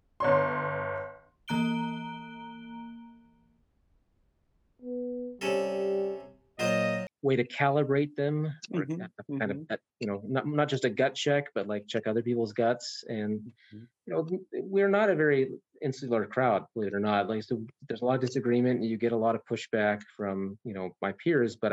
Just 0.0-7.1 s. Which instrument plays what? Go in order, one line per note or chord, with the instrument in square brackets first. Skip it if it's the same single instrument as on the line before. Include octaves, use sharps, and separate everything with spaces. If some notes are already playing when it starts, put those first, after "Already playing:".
[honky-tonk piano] G1 C#5 C6
[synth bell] E3 A#3 A#5 F#6 D7 G7
[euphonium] B3
[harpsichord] C3 C#4 A4 [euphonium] G3
[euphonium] A#2 [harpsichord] F#3 F4 C5 [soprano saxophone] D#5